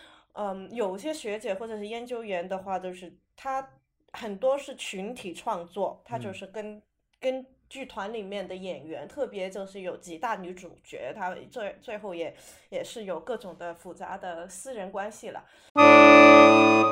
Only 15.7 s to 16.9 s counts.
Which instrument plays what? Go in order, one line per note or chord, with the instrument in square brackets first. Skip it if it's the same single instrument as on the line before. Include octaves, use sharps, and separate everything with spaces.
[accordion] A2 D#6 [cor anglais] D4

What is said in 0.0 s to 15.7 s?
嗯，有些学姐或者是研究员的话，就是他很多是群体创作，他就是跟跟。剧团里面的演员，特别就是有几大女主角，她最最后也也是有各种的复杂的私人关系了，